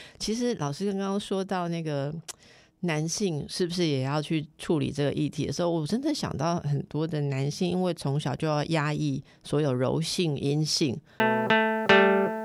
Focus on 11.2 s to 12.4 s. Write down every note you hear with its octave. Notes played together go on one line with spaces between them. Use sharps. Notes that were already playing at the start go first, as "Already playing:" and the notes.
Already playing: B2 A3
A3
G3 A3